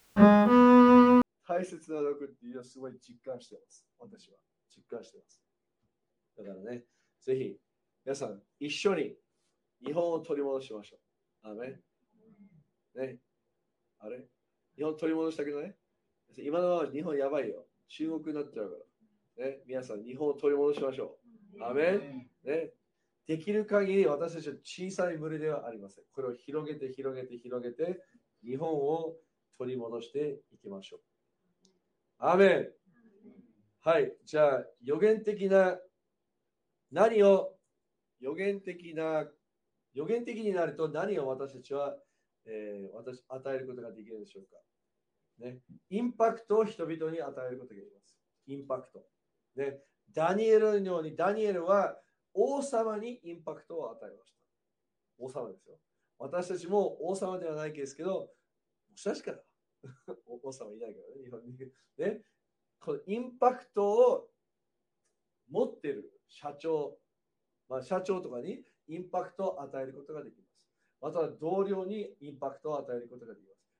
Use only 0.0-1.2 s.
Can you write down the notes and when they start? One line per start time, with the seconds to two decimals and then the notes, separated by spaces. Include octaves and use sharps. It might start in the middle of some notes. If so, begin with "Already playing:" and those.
0.18 G#3
0.49 B3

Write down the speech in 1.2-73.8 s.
大切な毒っていうのをすごい実感してます。私は。実感してます。だからね、ぜひ、皆さん、一緒に日本を取り戻しましょう。アメね？あれ？日本取り戻したけどね。今のまま日本やばいよ。中国になっちゃうから。ね？皆さん、日本を取り戻しましょう。アメね？できる限り私たちは小さい群れではありません。これを広げて広げて広げて日本を取り戻していきましょう。アメン。はい。じゃあ、予言的な、何を、予言的な、予言的になると何を私たちは、えー、私与えることができるでしょうか。ね。インパクトを人々に与えることができます。インパクト。ね。ダニエルのように、ダニエルは王様にインパクトを与えました。王様ですよ。私たちも王様ではないですけど、もしかしたらおさんはいないからね、日本に。ね、このインパクトを持ってる社長、まあ、社長とかにインパクトを与えることができます。または同僚にインパクトを与えることができます。